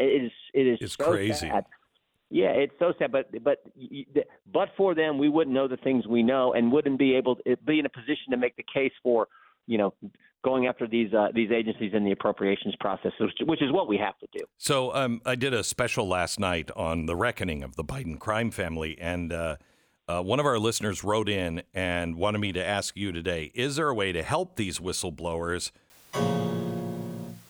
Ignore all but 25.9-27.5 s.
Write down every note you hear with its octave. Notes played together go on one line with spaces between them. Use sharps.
A1 A#2 C#3 F3 C#5 B5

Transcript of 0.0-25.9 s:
It is it is It's so crazy. sad. Yeah, it's so sad, but but but for them, we wouldn't know the things we know, and wouldn't be able to be in a position to make the case for you know going after these uh, these agencies in the appropriations process, which is what we have to do. So um, I did a special last night on the reckoning of the Biden crime family, and uh, uh, one of our listeners wrote in and wanted me to ask you today: Is there a way to help these whistleblowers?